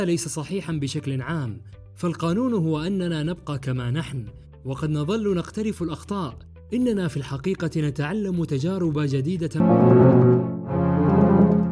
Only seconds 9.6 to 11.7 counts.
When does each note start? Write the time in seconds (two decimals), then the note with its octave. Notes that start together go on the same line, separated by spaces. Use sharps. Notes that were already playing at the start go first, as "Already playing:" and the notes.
Already playing: G#2 F3 A3 C#4
9.69 A#2
9.80 B2
9.91 B2
10.01 C3
10.12 B2
10.22 B2
10.65 F2 C#3 F3
10.97 D3
11.08 G3
11.18 G#3
11.29 G3
11.39 G#3
11.50 G#3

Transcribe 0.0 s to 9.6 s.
ليس صحيحا بشكل عام فالقانون هو أننا نبقى كما نحن وقد نظل نقترف الأخطاء. إننا في الحقيقة نتعلم تجارب جديدة